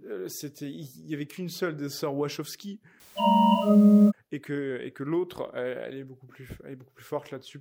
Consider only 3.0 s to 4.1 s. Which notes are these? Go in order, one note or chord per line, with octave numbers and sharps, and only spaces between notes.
G3 A3 A#5 B5
G3 G#3 G#4